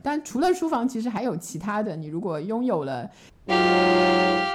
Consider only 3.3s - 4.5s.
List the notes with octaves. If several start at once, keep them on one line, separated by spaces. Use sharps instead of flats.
G#2 F#3 F4 G4 F5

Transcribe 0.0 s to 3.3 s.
但除了书房，其实还有其他的。你如果拥有了